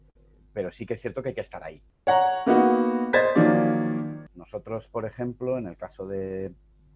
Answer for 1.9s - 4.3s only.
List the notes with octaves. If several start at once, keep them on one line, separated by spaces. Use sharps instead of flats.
C#5 F#5 A#5
A#3 B3 D#4 F#4
C5 D#5 G#6 A6 B6
D#3 F3 F#3 A#3 D5